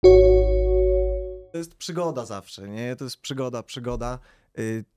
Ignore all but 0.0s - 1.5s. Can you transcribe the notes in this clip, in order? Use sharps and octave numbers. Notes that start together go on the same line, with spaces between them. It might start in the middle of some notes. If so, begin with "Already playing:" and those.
G#1 F#4 C#5